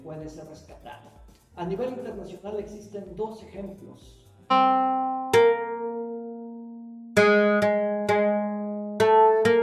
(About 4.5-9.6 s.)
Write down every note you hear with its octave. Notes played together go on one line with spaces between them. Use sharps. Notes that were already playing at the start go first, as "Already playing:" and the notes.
Already playing: C4
A#3
G#3
G#3
G#3
A3
A#3